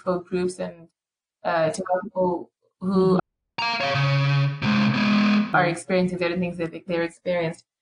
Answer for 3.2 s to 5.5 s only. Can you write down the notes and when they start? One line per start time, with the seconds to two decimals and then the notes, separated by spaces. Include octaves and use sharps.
3.59 F5 A#5
3.81 C#5 F5
3.94 C#3
4.63 C3 G#3
4.94 G#3 B3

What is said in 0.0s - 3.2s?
For groups and uh, to people who mm-hmm.